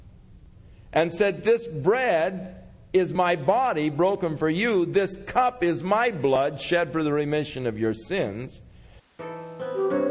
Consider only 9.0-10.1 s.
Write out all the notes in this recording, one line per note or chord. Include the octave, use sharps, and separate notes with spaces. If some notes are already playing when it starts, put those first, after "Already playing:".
E3 D#4 A4
B3 C4
G4
G2 C3 F#4 C#5